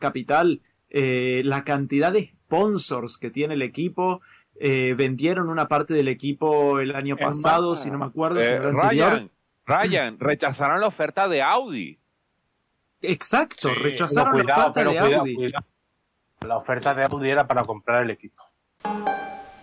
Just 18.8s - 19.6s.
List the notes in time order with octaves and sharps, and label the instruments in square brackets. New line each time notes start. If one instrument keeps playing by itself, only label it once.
[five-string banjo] G#3
G5